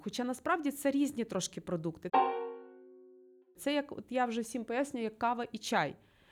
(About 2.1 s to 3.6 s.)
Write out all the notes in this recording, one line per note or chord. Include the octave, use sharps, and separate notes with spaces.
C4 F#4 A#4 A5 A#5